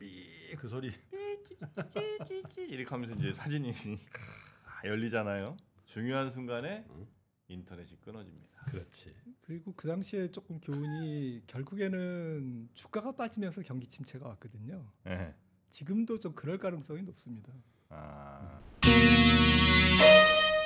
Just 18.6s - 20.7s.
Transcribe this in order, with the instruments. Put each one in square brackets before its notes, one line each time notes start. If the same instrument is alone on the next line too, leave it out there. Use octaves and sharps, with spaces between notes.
[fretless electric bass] D#2 B2 A#3 [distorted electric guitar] F#3
[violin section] D#5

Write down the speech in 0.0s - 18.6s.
삐그 소리. 찌찌찌 이렇게 하면서 이제 사진이 아, 열리잖아요. 중요한 순간에 응. 인터넷이 끊어집니다. 그렇지. 그리고 그 당시에 조금 교훈이 결국에는 주가가 빠지면서 경기 침체가 왔거든요. 예. 지금도 좀 그럴 가능성이 높습니다. 아,